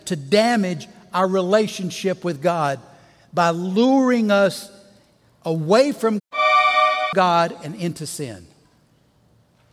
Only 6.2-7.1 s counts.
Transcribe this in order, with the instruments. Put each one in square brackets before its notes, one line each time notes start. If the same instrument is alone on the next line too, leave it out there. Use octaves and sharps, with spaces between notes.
[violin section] D#5 F#5 D6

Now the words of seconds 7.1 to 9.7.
God and into sin.